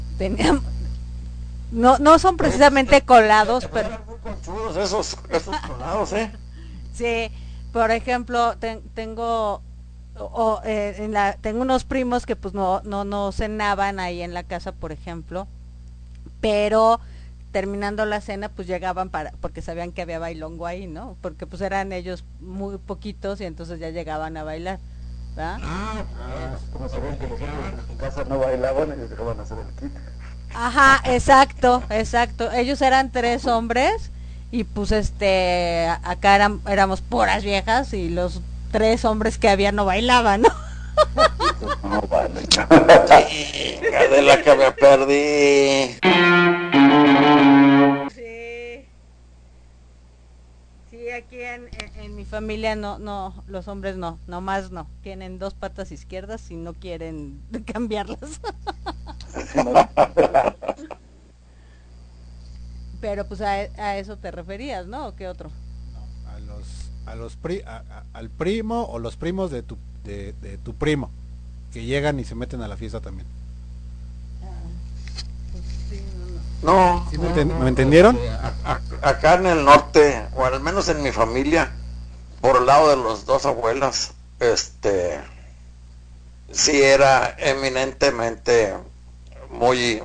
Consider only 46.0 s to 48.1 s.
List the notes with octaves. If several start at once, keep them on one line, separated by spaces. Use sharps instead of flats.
F#3
F3
C#3
D3
C#3
C#3
D3
C#3